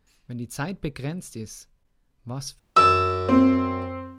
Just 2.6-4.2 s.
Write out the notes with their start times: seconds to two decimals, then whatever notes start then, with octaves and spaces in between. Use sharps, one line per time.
2.76 F#2 D4 E6
3.29 C4